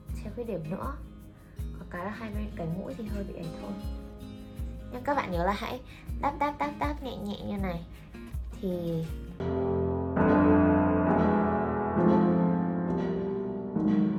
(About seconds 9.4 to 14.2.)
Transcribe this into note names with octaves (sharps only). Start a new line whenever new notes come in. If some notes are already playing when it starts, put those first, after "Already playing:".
Already playing: F1 F2 C3
G1 F2 D3 F3
E2 B2 G#3
G#2 F3 A3 C4 F4
C2 B2 G3
G#2 D#3 F#3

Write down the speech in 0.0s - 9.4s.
che khuyết điểm nữa cái là hai bên cái mũi thì hơi bị ấy thôi. Nhưng các bạn nhớ là hãy đắp đắp đắp đắp nhẹ nhẹ như này. Thì